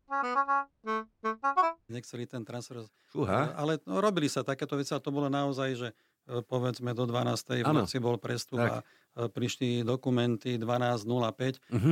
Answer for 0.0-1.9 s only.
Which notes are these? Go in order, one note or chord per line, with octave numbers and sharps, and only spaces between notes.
C#4
B3
C#4
C#4
A3
A3
C#4
F#4
E4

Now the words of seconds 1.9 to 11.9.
nechceli ten transfer. Uh, ale no, robili sa takéto veci a to bolo naozaj, že e, povedzme do 12. v noci bol prestup tak. a prišli dokumenty 12.05. Uh-huh.